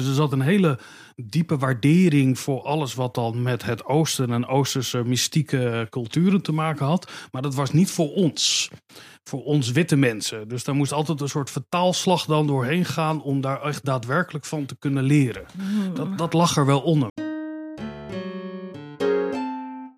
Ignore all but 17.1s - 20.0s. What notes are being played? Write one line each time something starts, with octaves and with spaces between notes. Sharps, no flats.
D#4
D2 A3
F#3 G3
D3
F#3 C#4 G#4 A#4 C5
C4 F5 A5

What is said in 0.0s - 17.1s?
Dus er zat een hele diepe waardering voor alles wat dan met het oosten en oosterse mystieke culturen te maken had. Maar dat was niet voor ons. Voor ons witte mensen. Dus daar moest altijd een soort vertaalslag dan doorheen gaan om daar echt daadwerkelijk van te kunnen leren. Dat, dat lag er wel onder.